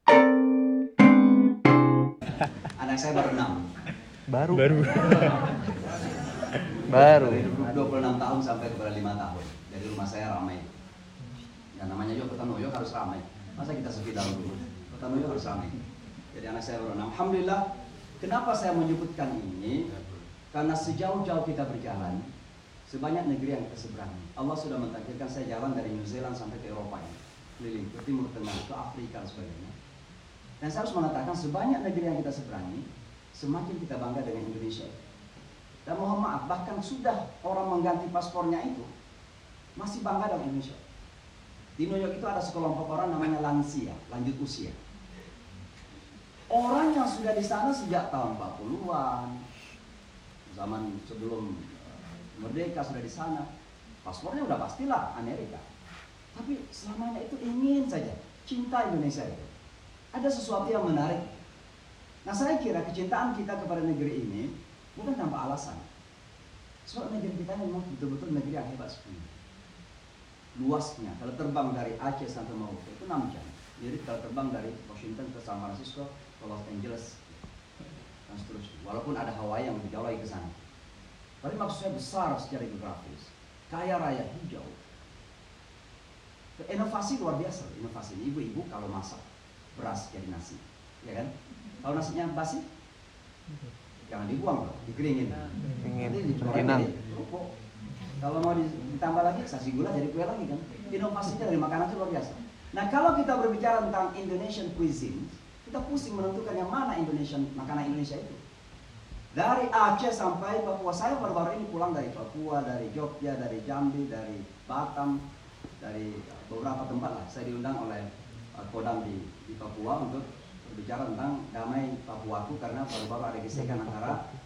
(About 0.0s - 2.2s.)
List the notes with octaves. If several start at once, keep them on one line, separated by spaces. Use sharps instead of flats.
C4 A4 A#4 D5 A#5
G#3 B3 C4 D4
C3 D4 E4 F#4 G#4 C5